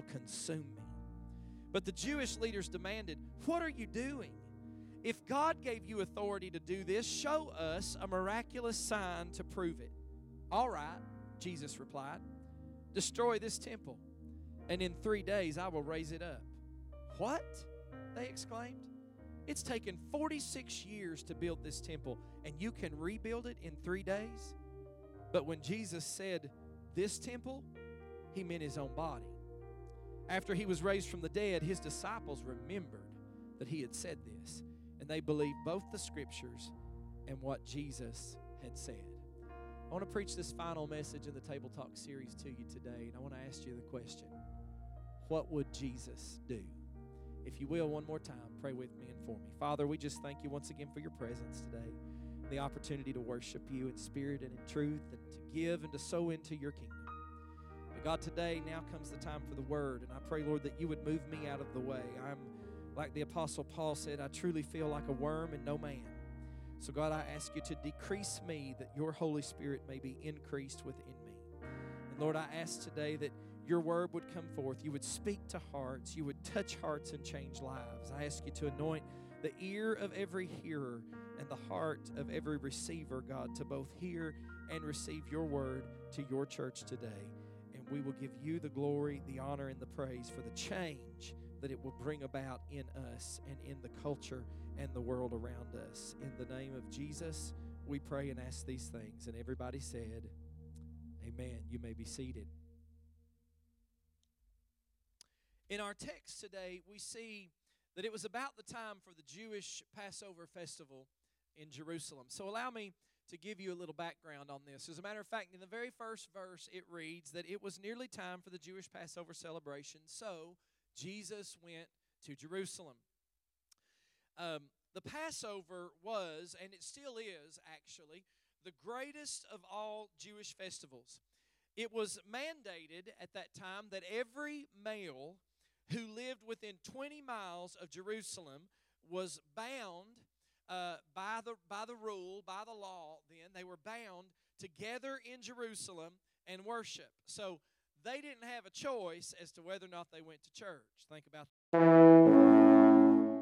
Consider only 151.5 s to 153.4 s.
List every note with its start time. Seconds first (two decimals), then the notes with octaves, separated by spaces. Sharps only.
151.74 E3
152.26 A2 C#4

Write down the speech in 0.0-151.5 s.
consume me. But the Jewish leaders demanded, What are you doing? If God gave you authority to do this, show us a miraculous sign to prove it. All right, Jesus replied, Destroy this temple, and in three days I will raise it up. What? They exclaimed. It's taken 46 years to build this temple, and you can rebuild it in three days? But when Jesus said, This temple, he meant his own body. After he was raised from the dead, his disciples remembered that he had said this, and they believed both the scriptures and what Jesus had said. I want to preach this final message in the Table Talk series to you today, and I want to ask you the question What would Jesus do? If you will, one more time, pray with me and for me. Father, we just thank you once again for your presence today, the opportunity to worship you in spirit and in truth, and to give and to sow into your kingdom. But God, today now comes the time for the word, and I pray, Lord, that you would move me out of the way. I'm like the Apostle Paul said, I truly feel like a worm and no man. So, God, I ask you to decrease me that your Holy Spirit may be increased within me. And Lord, I ask today that your word would come forth. You would speak to hearts. You would touch hearts and change lives. I ask you to anoint the ear of every hearer and the heart of every receiver, God, to both hear and receive your word to your church today. And we will give you the glory, the honor, and the praise for the change that it will bring about in us and in the culture and the world around us. In the name of Jesus, we pray and ask these things. And everybody said, Amen. You may be seated. In our text today, we see that it was about the time for the Jewish Passover festival in Jerusalem. So allow me to give you a little background on this. As a matter of fact, in the very first verse, it reads that it was nearly time for the Jewish Passover celebration, so Jesus went to Jerusalem. Um, the Passover was, and it still is actually, the greatest of all Jewish festivals. It was mandated at that time that every male who lived within 20 miles of Jerusalem was bound uh, by, the, by the rule, by the law, then, they were bound to gather in Jerusalem and worship. So they didn't have a choice as to whether or not they went to church. Think about